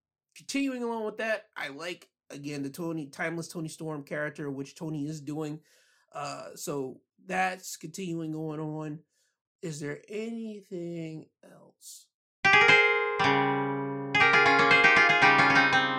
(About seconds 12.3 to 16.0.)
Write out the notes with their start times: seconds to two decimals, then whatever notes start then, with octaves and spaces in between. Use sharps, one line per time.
12.45 G4
12.53 G#4
12.61 A#4
12.68 G#4 C5
13.19 C#3 G3
14.15 G#4
14.20 G4 A#4
14.33 F4 G#4
14.46 C#4 F4
14.59 A#3 C#4
14.71 G#4 C5
14.84 D#4 G4
14.96 F4 G#4
15.09 F4 G#4
15.22 C#3 G3 D#4 G4
15.38 C#4 F4
15.50 C#4
15.55 C4 D#4
15.73 C4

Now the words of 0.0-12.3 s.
continuing along with that. I like again the Toni timeless Toni Storm character, which Toni is doing. Uh, so that's continuing going on. Is there anything else?